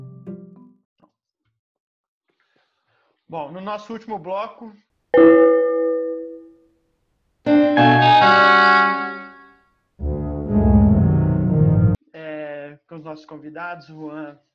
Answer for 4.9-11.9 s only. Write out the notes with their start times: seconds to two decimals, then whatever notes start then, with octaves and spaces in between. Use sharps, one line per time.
5.14 E4 B4
7.46 C4 D4
7.77 B2 A3 F5 G#5
8.01 D#4
8.21 G3 C#4 F#4
10.03 D2
10.47 C#2 F#2 A2 C#3 G#3 A3
10.88 B1 C3 D#3 F#3
11.50 A1 G2 A#2 D#3 F3